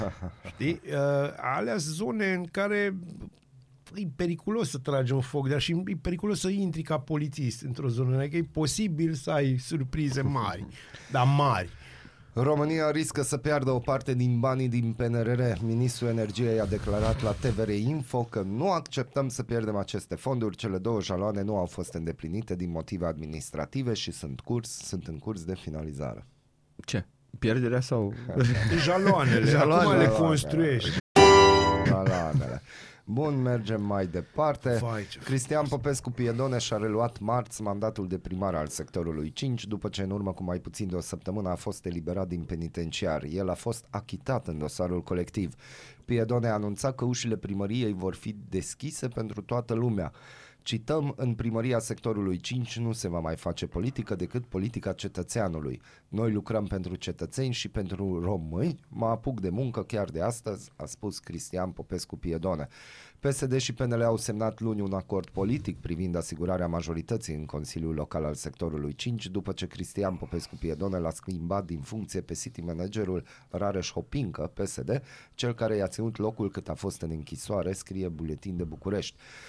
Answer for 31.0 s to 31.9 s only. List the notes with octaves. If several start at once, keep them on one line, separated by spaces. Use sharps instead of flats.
E2 G2 G4 B5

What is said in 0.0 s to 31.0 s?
Știi? Uh, alea sunt zone în care e periculos să tragi un foc, dar și e periculos să intri ca polițist într-o zonă, adică e posibil să ai surprize mari, dar mari. România riscă să piardă o parte din banii din PNRR. Ministrul Energiei a declarat la TVR Info că nu acceptăm să pierdem aceste fonduri. Cele două jaloane nu au fost îndeplinite din motive administrative și sunt, curs, sunt în curs de finalizare. Ce? Pierderea sau... Jaloanele, Jaloanele, acum le Jaloanele, construiești.